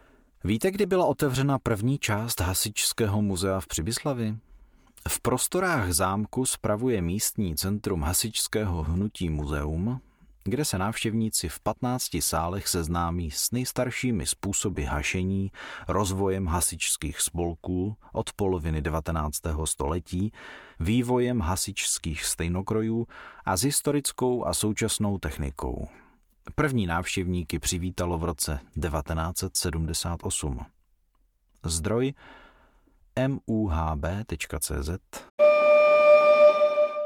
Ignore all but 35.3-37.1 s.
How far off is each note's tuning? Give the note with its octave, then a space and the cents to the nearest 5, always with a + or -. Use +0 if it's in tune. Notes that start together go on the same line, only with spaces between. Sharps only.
D5 +30